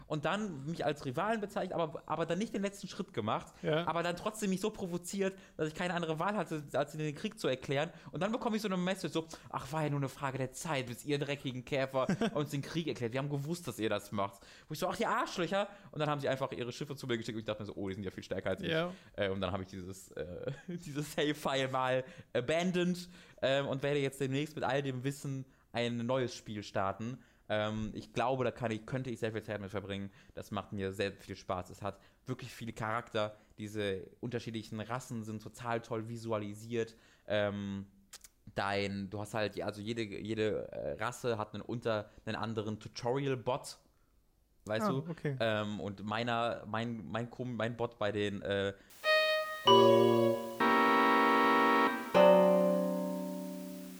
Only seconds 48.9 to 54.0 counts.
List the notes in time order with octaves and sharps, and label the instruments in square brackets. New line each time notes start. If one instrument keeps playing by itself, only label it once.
[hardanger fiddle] D#5
[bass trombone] A#2 [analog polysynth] G4 [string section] C#5 [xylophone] B5
[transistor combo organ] A#3 B3 C#4 E4 G4 A#4
[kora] F#3 C4 D4 D#5